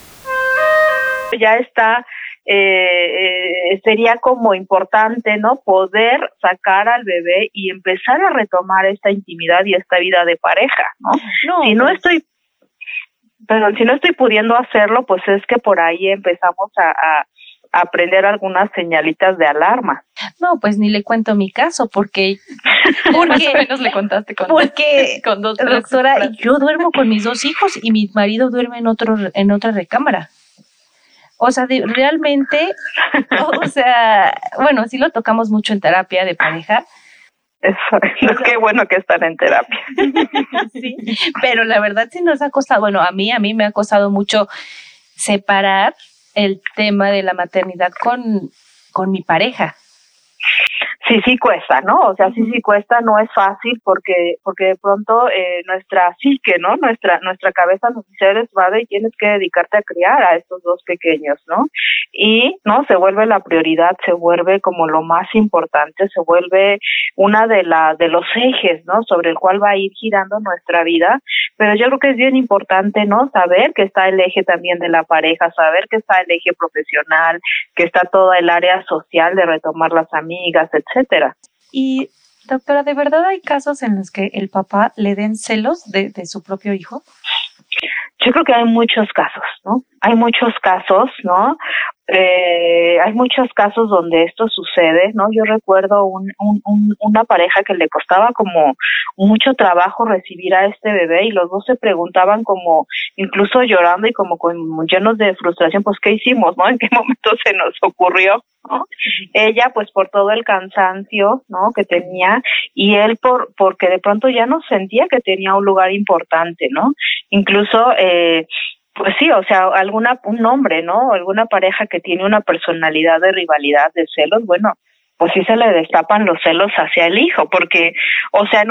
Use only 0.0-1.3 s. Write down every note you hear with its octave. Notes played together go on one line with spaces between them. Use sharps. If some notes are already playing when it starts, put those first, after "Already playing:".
C5
D#5
C5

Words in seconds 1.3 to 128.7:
ya está, eh, eh, sería como importante, ¿no? Poder sacar al bebé y empezar a retomar esta intimidad y esta vida de pareja, ¿no? no si no pues estoy, pero si no estoy pudiendo hacerlo, pues es que por ahí empezamos a aprender algunas señalitas de alarma. No, pues ni le cuento mi caso porque porque menos le contaste con porque con dos doctora, yo duermo con mis dos hijos y mi marido duerme en otro en otra recámara. O sea, realmente, o sea, bueno, sí lo tocamos mucho en terapia de pareja. Eso, qué bueno que están en terapia. sí, pero la verdad sí nos ha costado, bueno, a mí, a mí me ha costado mucho separar el tema de la maternidad con, con mi pareja sí, sí cuesta, ¿no? O sea, sí, sí cuesta, no es fácil porque, porque de pronto eh, nuestra psique, ¿no? Nuestra, nuestra cabeza nos dice, eres madre y tienes que dedicarte a criar a estos dos pequeños, ¿no? Y, ¿no? Se vuelve la prioridad, se vuelve como lo más importante, se vuelve una de la, de los ejes, ¿no? Sobre el cual va a ir girando nuestra vida. Pero yo creo que es bien importante, ¿no? Saber que está el eje también de la pareja, saber que está el eje profesional, que está toda el área social de retomar las amigas, etc etcétera. Y doctora, ¿de verdad hay casos en los que el papá le den celos de, de su propio hijo? Yo creo que hay muchos casos, ¿no? Hay muchos casos, ¿no? Eh, hay muchos casos donde esto sucede, ¿no? Yo recuerdo un, un, una pareja que le costaba como mucho trabajo recibir a este bebé y los dos se preguntaban como incluso llorando y como con llenos de frustración, pues ¿qué hicimos, no? ¿En qué momento se nos ocurrió? Ella pues por todo el cansancio, ¿no? Que tenía y él por porque de pronto ya no sentía que tenía un lugar importante, ¿no? Incluso eh, pues sí, o sea, alguna un hombre, ¿no? Alguna pareja que tiene una personalidad de rivalidad, de celos, bueno, pues sí se le destapan los celos hacia el hijo, porque, o sea, en